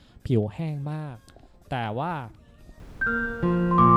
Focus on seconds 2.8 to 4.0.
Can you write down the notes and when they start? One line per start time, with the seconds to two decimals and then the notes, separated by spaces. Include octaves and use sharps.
3.01 G6
3.06 A#3 F6
3.43 F3
3.71 C6
3.78 A#2 D6